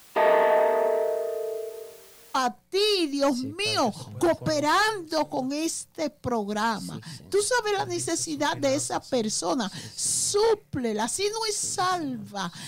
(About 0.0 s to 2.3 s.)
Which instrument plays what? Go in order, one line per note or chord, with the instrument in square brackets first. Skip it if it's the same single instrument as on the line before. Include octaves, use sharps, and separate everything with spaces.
[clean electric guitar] G4 A4 A#4 D#5 E5 A5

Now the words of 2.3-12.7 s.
a ti, Dios mío, cooperando con este programa. Tú sabes la necesidad de esa persona, súplela, si no es salva,